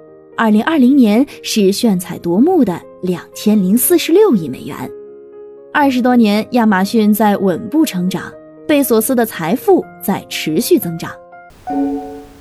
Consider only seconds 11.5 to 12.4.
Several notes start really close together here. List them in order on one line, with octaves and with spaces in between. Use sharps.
F#5 C#4 A4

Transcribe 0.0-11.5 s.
二零二零年是炫彩夺目的两千零四十六亿美元。二十多年，亚马逊在稳步成长，贝索斯的财富在持续增长。